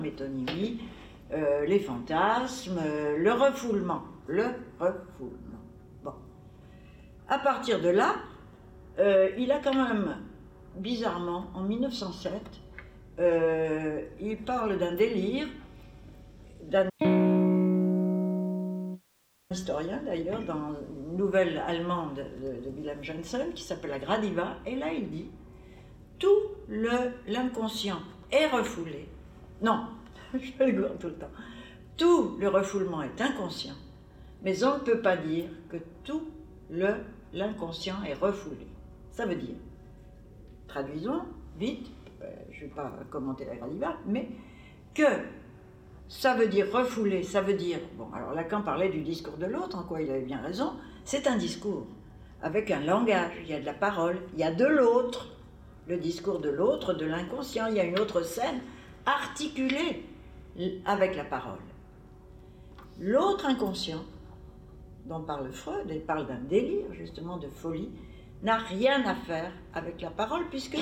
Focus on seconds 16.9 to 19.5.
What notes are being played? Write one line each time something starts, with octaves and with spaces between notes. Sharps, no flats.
F#3 D#4